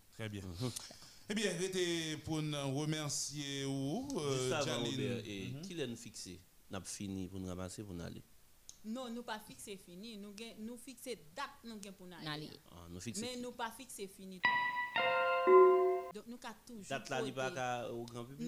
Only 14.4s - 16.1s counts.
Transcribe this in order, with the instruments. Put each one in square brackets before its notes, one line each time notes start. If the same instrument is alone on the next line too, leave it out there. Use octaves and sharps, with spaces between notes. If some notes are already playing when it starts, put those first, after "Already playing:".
[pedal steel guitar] B5
C5 F5 A#5
[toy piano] F#4